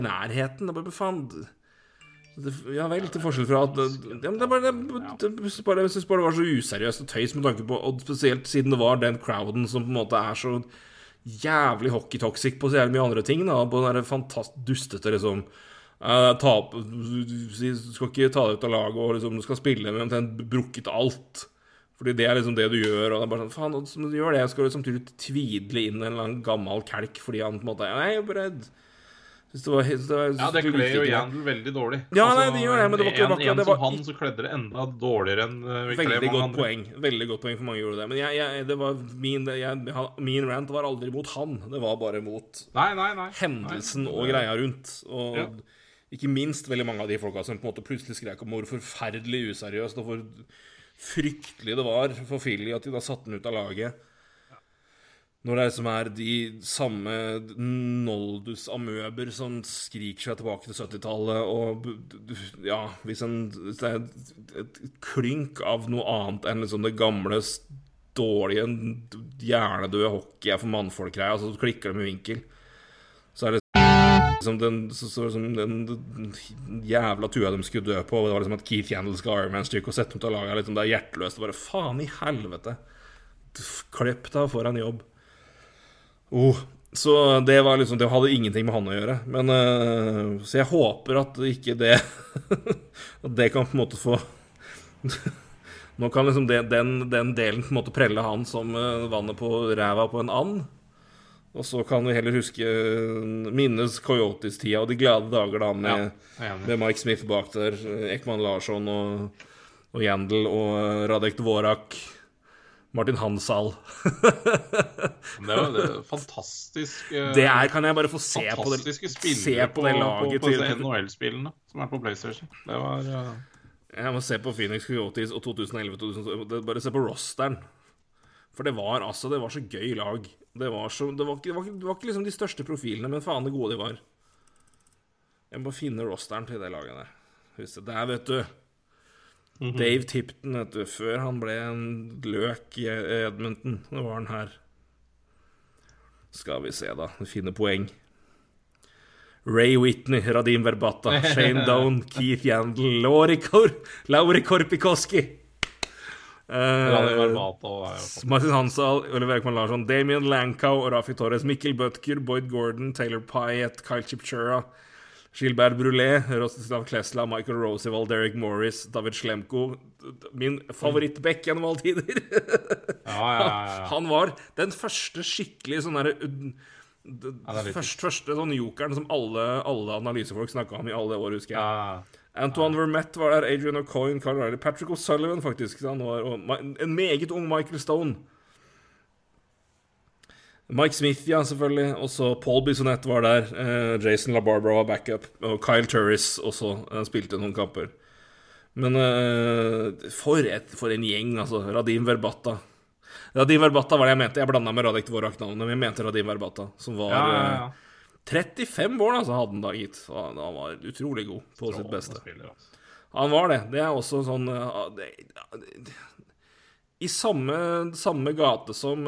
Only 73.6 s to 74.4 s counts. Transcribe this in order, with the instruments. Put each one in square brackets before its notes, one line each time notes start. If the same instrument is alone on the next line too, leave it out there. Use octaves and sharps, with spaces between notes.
[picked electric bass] D1 C#3 [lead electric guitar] G3 [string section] A4 [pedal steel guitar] F#5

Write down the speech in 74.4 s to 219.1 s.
liksom den, så, så, liksom den, jævla tua de skulle dø på, det var liksom at Keith Yandel skal Ironman-stryke og sette dem til å lage Liksom, det er hjerteløst. Bare faen i helvete. Klipp deg foran jobb. Oh, så det var liksom Det hadde ingenting med han å gjøre. Men uh, Så jeg håper at ikke det At det kan på en måte få Nå kan liksom det, den, den delen på en måte prelle han som uh, vannet på ræva på en and. Og så kan vi heller huske minnes Coyotes-tida og de glade dager da med, er med Mike Smith bak der, Ekman Larsson og, og Jandl og Radek Dvorak, Martin Hansal. Det var er fantastisk eh, Det er, kan jeg bare få se på det, se på det laget på, på, på NHL-spillene som er på PlayStation. Det var ja. Jeg må se på Phoenix Coyotes og 2011-2012. Bare se på rosteren. For det var altså Det var så gøy lag. Det var, så, det var, det var, ikke, det var ikke liksom de største profilene, men faen det gode de var. Jeg må finne rosteren til det laget der. Husk det. Der, vet du. Dave Tipton, vet du. Før han ble en løk i Edmonton. Nå var han her. Skal vi se, da. Finne poeng. Ray Whitney, Radim Verbata, Shane Down, Keith Yandel, Lauri, Kor Lauri Korpikoski. Radim Uh, Verbata var jo Martin Hansal, Oliver Ekman Larsson, Damien Lankow og Rafi Torres, Mikkel Butker, Boyd Gordon, Taylor Pyatt, Kyle Chipchura, Gilbert Brulé, Rostislav Klesla, Michael Roosevelt, Derek Morris, David Slemko Min favorittback gjennom alle tider. Ja, ja, ja. Han var den første skikkelig sånn derre er litt- første sånn jokeren som alle, alle analysefolk snakka om i alle år, husker jeg. Antoine Vermette var der, Adrian O'Coin, Carl Riley, Patrick O'Sullivan, faktisk. Han var, en meget ung Michael Stone. Mike Smith, ja, selvfølgelig. Og så Paul Bisonette var der. Eh, Jason LaBarbara var backup. Og Kyle Turris også eh, spilte noen kamper. Men eh, for, et, for en gjeng, altså. Radim Verbata. Radim Verbata var det jeg mente. Jeg blanda med Radek Dvorak-navnet, men jeg mente Radim Verbata, som var ja, ja, ja. 35 mål, altså, hadde han da, gitt. Han han var utrolig god på sitt beste. spiller, altså. Han var det. Det er også sånn det, det, I samme, samme gate som,